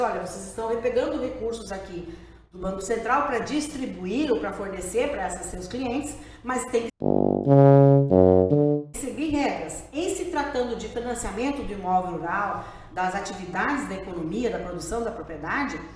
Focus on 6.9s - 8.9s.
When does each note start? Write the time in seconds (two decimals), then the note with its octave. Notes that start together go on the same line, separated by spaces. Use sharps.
7.01 G1
7.46 C#3
8.11 F#2
8.51 D3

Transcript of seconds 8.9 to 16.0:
seguir regras. Em se tratando de financiamento do imóvel rural, das atividades da economia, da produção da propriedade,